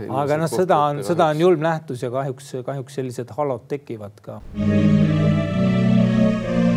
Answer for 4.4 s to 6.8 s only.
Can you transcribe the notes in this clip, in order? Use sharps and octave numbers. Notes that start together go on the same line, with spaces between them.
G2 D#3 G#3 C#5 D#5
D5 E5
B2 F#3 A3 D5 E5
C#5 D#5
A#2 F3 A#3 C5 D5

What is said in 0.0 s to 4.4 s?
aga noh, seda on, seda on julm nähtus ja kahjuks, kahjuks sellised halod tekivad ka